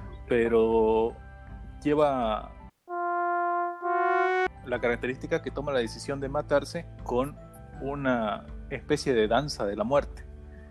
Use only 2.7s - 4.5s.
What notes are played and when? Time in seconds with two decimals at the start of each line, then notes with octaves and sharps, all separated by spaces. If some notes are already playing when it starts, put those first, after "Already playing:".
2.90 F4
3.83 F4 F#4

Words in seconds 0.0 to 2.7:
pero lleva